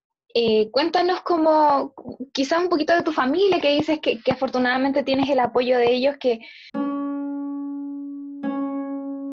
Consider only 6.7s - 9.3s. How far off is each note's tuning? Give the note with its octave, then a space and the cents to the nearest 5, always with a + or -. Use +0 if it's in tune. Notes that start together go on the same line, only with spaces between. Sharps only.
C#4 +35
C#4 -5